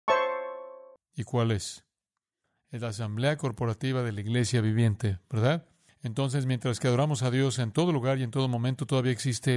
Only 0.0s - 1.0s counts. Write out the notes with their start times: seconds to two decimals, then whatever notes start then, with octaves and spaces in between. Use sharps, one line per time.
0.08 C5 C#5 E5 A5 C#6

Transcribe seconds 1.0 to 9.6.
¿Y cuál es? Es la asamblea corporativa de la iglesia viviente, ¿verdad? Entonces, mientras que adoramos a Dios en todo lugar y en todo momento, todavía existe